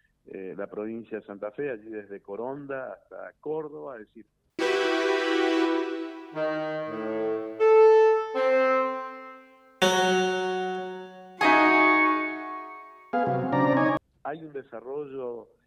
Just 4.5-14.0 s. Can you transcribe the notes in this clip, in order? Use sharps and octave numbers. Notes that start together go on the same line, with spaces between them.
E4 F#4 G4 B4 E5
D#3
A2
A4
C4
F#3
D#4 F#4 G#4 D#5 E5 G#5 C#6
B3 G#4 F5
C3 F#3
C#3 C4 D4 D5 A#5
D#4 C#5 G#5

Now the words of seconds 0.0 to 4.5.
eh, la provincia de Santa Fe, allí desde Coronda hasta Córdoba, es decir,